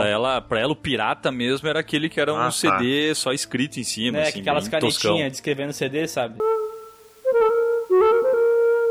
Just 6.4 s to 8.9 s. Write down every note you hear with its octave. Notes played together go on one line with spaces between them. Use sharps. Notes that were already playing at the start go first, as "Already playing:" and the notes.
Already playing: A4
C5
A#4
A4
A#4
F#4
A4
A#4
C5
A#4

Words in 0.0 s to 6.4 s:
pra ela, pra ela o pirata mesmo era aquele que era um Ah, tá. CD só escrito em cima, né, assim, aquelas canetinhas descrevendo CD, sabe?